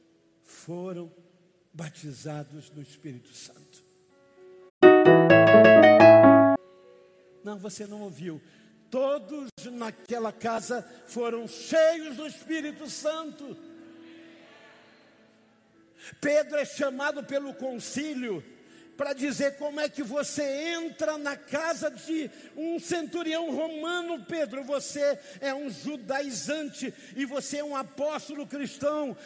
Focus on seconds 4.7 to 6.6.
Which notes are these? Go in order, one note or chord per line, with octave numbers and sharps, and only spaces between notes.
D#4 F#4
E3 F#4
A2 C#5 E5
C#5 E5
A3
C#5 E5
D#4
D#5 F#5
A2 E5 G#5
C#4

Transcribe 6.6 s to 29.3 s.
Não, você não ouviu. Todos naquela casa foram cheios do Espírito Santo. Pedro é chamado pelo concílio para dizer como é que você entra na casa de um centurião romano, Pedro. Você é um judaizante e você é um apóstolo cristão.